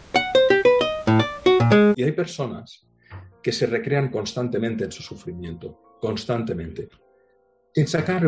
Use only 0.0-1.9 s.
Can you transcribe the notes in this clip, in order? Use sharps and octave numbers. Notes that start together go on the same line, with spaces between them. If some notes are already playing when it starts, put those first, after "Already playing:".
F#5
C5
G4
B4
D#5
A2
D5
F#4
A#2
G#3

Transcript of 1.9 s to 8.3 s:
Y hay personas que se recrean constantemente en su sufrimiento, constantemente, sin sacarle